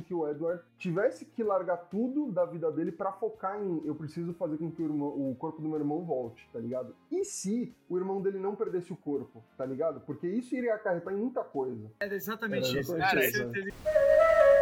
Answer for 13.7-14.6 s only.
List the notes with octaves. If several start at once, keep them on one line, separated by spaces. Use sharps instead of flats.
D#5
C#5
D#5
E5
D#5
C#5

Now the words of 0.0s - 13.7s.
que o Edward tivesse que largar tudo da vida dele pra focar em eu preciso fazer com que o, irmão- o corpo do meu irmão volte, tá ligado? E se o irmão dele não perdesse o corpo, tá ligado? Porque isso iria acarretar em muita coisa. Era exatamente Era isso. isso, certeza